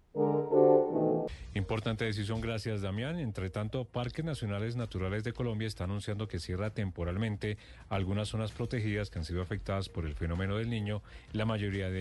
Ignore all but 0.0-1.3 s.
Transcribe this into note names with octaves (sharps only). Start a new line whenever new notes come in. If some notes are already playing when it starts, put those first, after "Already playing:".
D3 G#3 A#4
D3 D4 F#4 G4 A4 C5
B2 D#3 E3 A3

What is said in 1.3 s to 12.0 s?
Importante decisión, gracias Damián. Entre tanto, Parques Nacionales Naturales de Colombia está anunciando que cierra temporalmente algunas zonas protegidas que han sido afectadas por el fenómeno del niño, la mayoría de